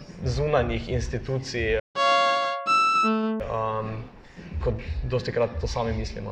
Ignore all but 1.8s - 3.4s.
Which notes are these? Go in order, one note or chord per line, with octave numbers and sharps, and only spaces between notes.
C#5 F5
E6
A3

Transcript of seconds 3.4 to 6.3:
Um, kot dosti krat to sami mislimo.